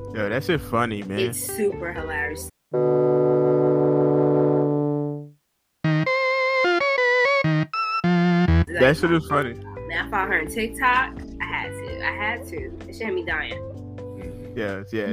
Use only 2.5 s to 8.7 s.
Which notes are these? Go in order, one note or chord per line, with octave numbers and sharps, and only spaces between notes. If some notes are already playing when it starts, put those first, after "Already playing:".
B2 D3
D#3
C5
F4
C#5
B4
C#5
D#3
E6
F3
E2